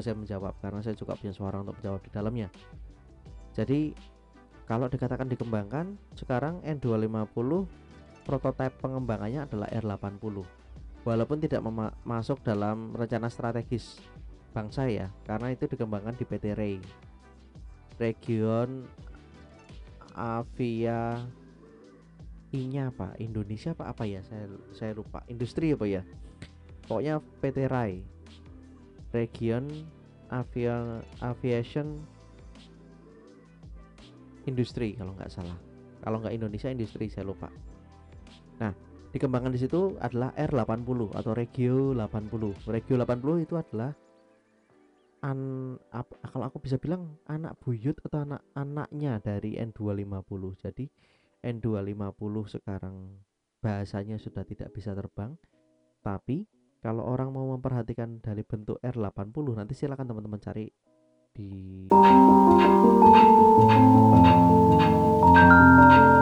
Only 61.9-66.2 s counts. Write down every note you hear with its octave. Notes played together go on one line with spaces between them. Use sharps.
G3 A#5
C4
G3
F4
G3
A#3
A3 A5
A3
A3
A2
C4
A2
F2 A5
F2
A3
D#3
A3
A3
F2 A#5
G6
F2
F6
C3
D4 A#5
A3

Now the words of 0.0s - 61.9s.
saya menjawab karena saya juga punya suara untuk menjawab di dalamnya. Jadi kalau dikatakan dikembangkan sekarang N250 prototipe pengembangannya adalah R80 walaupun tidak masuk dalam rencana strategis bangsa ya karena itu dikembangkan di PT Ray Region Avia I-nya apa? Indonesia apa apa ya? Saya saya lupa. Industri apa ya? Pokoknya PT Rai Region Avia Aviation Industri kalau nggak salah. Kalau nggak Indonesia industri saya lupa. Nah dikembangkan di situ adalah R80 atau Regio 80 Regio 80 itu adalah an ap, kalau aku bisa bilang anak buyut atau anak anaknya dari N250 jadi N250 sekarang bahasanya sudah tidak bisa terbang. Tapi kalau orang mau memperhatikan dari bentuk R80 nanti silakan teman-teman cari di